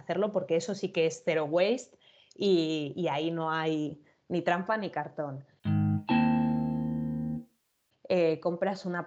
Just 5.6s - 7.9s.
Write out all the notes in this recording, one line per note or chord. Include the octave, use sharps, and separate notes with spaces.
G#2 D#3
D#2 A#3 C4 E4 A5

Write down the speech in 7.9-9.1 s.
Eh, compras una